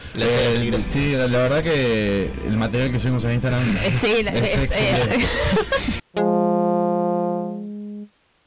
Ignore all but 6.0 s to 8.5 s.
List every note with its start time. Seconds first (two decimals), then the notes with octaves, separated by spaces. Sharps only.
6.17 F3 G#3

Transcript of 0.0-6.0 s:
La Eh, sí, la, la verdad que el material que subimos en Instagram sí, la- es- excelente. es-